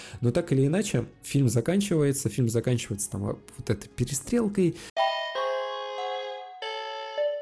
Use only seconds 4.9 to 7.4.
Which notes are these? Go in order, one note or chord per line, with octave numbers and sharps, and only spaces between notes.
D#5 E5 G5 B5
G#4 C5 C6 C#6
F#5
A4 C#5 F#7
D5